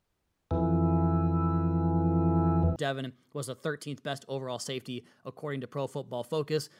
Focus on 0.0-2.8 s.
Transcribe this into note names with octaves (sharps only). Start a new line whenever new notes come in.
F2 E3